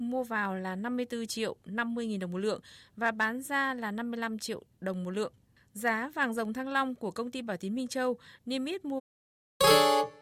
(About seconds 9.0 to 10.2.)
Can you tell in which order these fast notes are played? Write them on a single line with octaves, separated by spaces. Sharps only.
C#5 G#4 A4 D4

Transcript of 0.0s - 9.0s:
mua vào là 54 triệu 50 000 đồng một lượng và bán ra là 55 triệu đồng một lượng. Giá vàng dòng thăng long của công ty Bảo Tín Minh Châu niêm yết mua